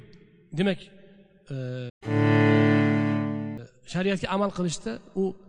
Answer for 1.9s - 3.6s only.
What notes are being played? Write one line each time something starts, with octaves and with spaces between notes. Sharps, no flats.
A2 D3